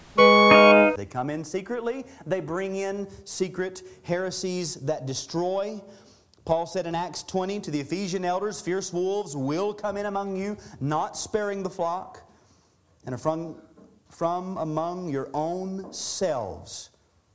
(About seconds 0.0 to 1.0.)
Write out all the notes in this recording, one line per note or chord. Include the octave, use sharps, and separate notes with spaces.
G#3 B4 C#6
D#4 D#5 F5